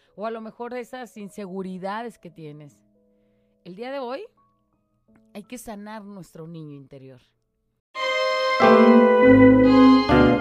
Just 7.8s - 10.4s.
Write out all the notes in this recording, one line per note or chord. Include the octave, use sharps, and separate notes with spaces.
C5 D#5 C6
A3 A#3 G4 B4 E5
G#1 C4
G#4 C6
D2 B2 D4 F5